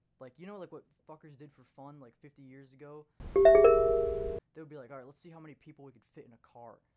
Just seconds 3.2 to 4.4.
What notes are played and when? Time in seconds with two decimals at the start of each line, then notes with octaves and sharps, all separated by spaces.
3.36 G4
3.45 E5
3.55 G#4
3.64 A#4